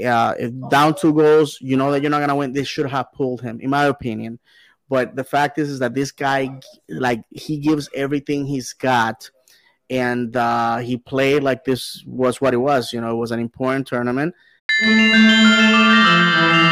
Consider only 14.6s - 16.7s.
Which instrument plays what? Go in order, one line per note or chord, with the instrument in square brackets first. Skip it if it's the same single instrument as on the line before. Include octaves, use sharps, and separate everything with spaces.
[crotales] A6 C7
[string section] A3 [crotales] A6
[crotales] C7 F7
[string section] A3 [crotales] G6
[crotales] C7 G7
F6
A6 E7 G7
D6
G6 A#6
[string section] F3 [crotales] E6
[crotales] G6 C7
[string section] E3 [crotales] G6
[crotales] C7 F7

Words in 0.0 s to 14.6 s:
Uh, if down two goals, you know that you're not gonna win. They should have pulled him, in my opinion. But the fact is, is that this guy, like, he gives everything he's got, and uh, he played like this was what it was. You know, it was an important tournament